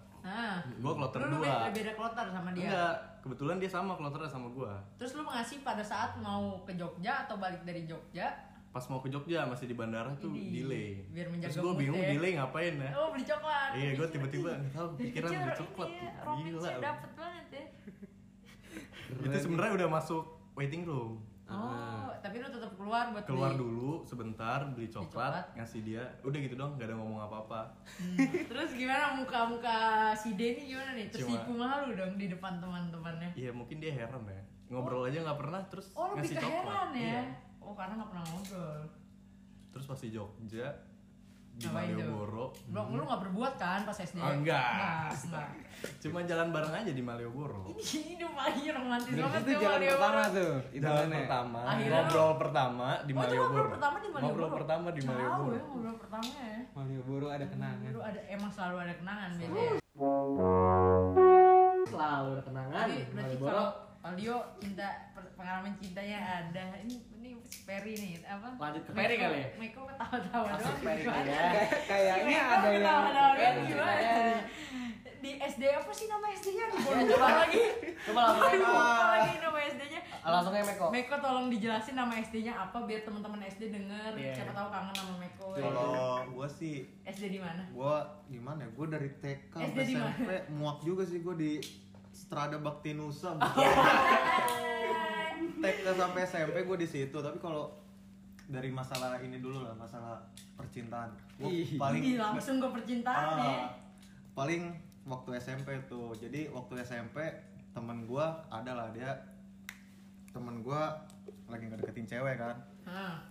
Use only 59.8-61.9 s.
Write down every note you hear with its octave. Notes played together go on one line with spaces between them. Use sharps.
C#3
F#2
F#4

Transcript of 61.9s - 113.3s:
selalu ada kenangan. Jadi berarti Malioboro. kalau Aldio cinta per- pengalaman cintanya ada. Ini ini si Ferry nih apa? Lanjut ke Meko- kali ya? Meko ketawa-tawa Langsung doang. Kali ya. Kayak- Kayaknya ada yang ketawa-tawa doang gimana? ceritanya. Di SD apa sih nama SD-nya? Di lupa lagi. Coba Meko. lupa lagi nama SD-nya. Langsung ya Meko. Meko tolong dijelasin nama SD-nya apa biar teman-teman SD denger. Iya. Siapa tahu kangen sama Meko. Kalau gua sih SD di mana? gua gimana ya? Gua dari TK di mana? SMP muak juga sih gua di Strada Bakti Nusa. TK sampai SMP gue di situ tapi kalau dari masalah ini dulu lah masalah percintaan paling Ih, langsung ke percintaan ya. Ah, paling waktu SMP tuh jadi waktu SMP temen gua adalah dia temen gua lagi ngedeketin cewek kan Hah.